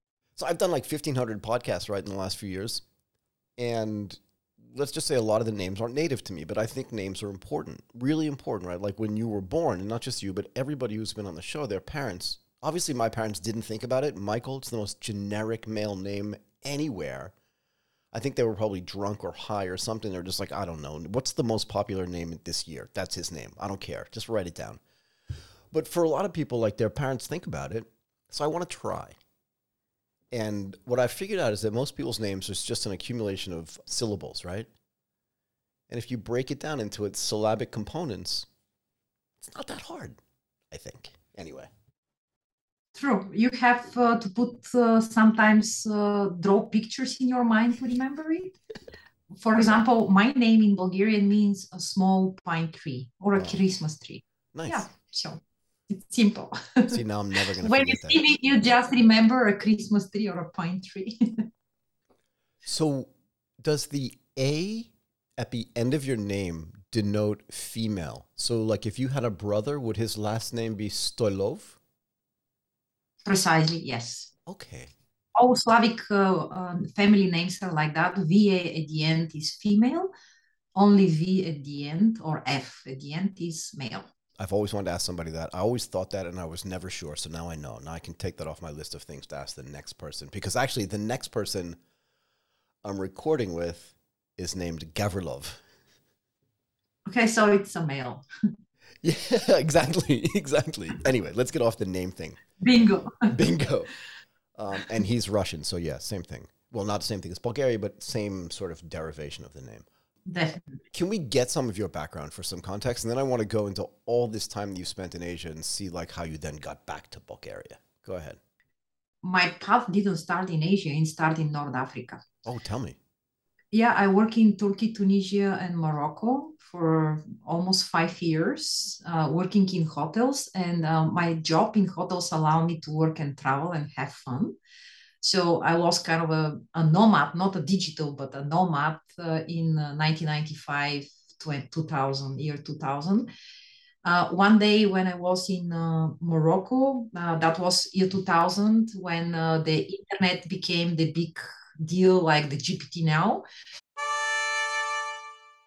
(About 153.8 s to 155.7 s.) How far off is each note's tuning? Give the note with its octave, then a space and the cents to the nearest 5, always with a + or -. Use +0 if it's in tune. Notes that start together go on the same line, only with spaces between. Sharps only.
A4 +0 D5 +0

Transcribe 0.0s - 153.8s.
So I've done like 1,500 podcasts right in the last few years, and let's just say a lot of the names aren't native to me, but I think names are important, really important, right? Like when you were born, and not just you, but everybody who's been on the show, their parents. Obviously, my parents didn't think about it. Michael, it's the most generic male name anywhere. I think they were probably drunk or high or something. They're just like, I don't know. What's the most popular name this year? That's his name. I don't care. Just write it down. But for a lot of people, like their parents think about it. So I want to try. And what I figured out is that most people's names is just an accumulation of syllables, right? And if you break it down into its syllabic components, it's not that hard, I think. Anyway. True. You have uh, to put uh, sometimes uh, draw pictures in your mind to remember it. For example, my name in Bulgarian means a small pine tree or a Wow. Christmas tree. Nice. Yeah, so it's simple. See, now I'm never going to when you see me, you just remember a Christmas tree or a pine tree. So, does the A at the end of your name denote female? So, like if you had a brother, would his last name be Stoilov? Precisely, yes. Okay. All Slavic uh, um, family names are like that. VA at the end is female. Only V at the end or F at the end is male. I've always wanted to ask somebody that. I always thought that and I was never sure. So now I know. Now I can take that off my list of things to ask the next person. Because actually, the next person I'm recording with is named Gavrilov. Okay, so it's a male. Yeah, exactly. Exactly. Anyway, let's get off the name thing. Bingo. Bingo. Um, and he's Russian. So, yeah, same thing. Well, not the same thing as Bulgaria, but same sort of derivation of the name. Definitely. Can we get some of your background for some context? And then I want to go into all this time that you spent in Asia and see like how you then got back to Bulgaria. Go ahead. My path didn't start in Asia, it started in North Africa. Oh, tell me. Yeah, I work in Turkey, Tunisia, and Morocco for almost five years, uh, working in hotels. And uh, my job in hotels allowed me to work and travel and have fun. So I was kind of a, a nomad, not a digital, but a nomad uh, in uh, 1995, 2000, year 2000. Uh, one day when I was in uh, Morocco, uh, that was year 2000, when uh, the internet became the big deal like the GPT now.